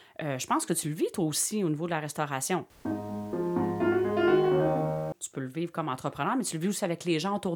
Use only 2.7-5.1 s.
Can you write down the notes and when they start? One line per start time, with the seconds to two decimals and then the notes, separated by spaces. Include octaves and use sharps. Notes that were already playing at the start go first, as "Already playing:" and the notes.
2.85 G#2 D#4
3.09 G#3
3.33 F3
3.56 G#2
3.80 G#2 F4
3.92 F#4
4.04 G#3
4.17 F4
4.27 D#3 F#4
4.44 F#4
4.52 D#2
4.60 D#4
4.75 D#2